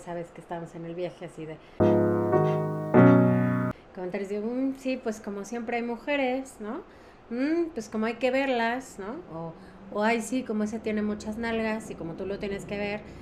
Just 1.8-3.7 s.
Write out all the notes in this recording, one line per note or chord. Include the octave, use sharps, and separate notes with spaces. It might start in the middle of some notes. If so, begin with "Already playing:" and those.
Already playing: G#2 F3 G#3 B3 D#4
D#3 G#3 D#4 F#4
B2 F#3 C#4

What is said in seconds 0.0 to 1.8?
sabes, que estábamos en el viaje, así de